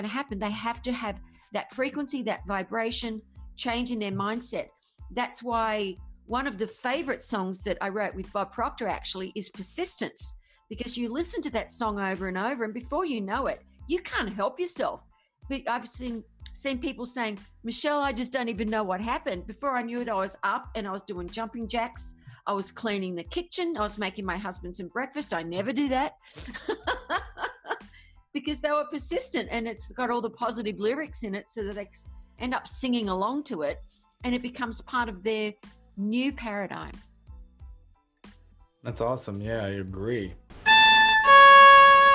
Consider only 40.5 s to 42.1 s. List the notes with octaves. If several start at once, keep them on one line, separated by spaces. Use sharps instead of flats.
A5
C#5